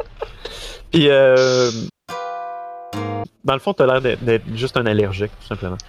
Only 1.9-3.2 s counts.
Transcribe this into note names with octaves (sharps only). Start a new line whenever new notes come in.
F4 G4 B4
G#2 A#3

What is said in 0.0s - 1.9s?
Puis, euh,